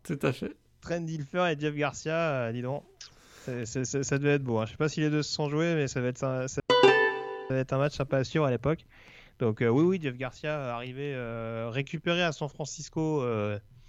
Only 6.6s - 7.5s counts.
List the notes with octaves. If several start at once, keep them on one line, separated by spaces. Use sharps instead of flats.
B4
G4
A4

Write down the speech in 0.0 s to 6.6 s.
Tout à fait. Trent Dilfer et Jeff Garcia, euh, dis donc. Ça devait être beau. Hein. Je sais pas si les deux se sont joués, mais ça va être un, ça